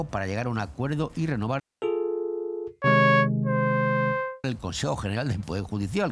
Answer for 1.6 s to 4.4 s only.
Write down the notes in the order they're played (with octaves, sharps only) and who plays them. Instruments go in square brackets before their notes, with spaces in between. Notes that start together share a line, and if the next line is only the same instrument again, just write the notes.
[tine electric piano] F4 G#4 A4
[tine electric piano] C3 D#3 G#3 [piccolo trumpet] C#5
[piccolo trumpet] C5